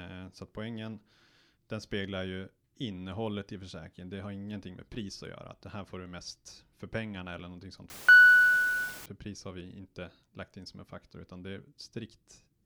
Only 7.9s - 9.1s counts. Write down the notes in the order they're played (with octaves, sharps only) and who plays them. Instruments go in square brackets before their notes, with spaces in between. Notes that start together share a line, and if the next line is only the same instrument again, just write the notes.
[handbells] F#6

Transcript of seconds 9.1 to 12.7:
För pris har vi inte lagt in som en faktor, utan det är strikt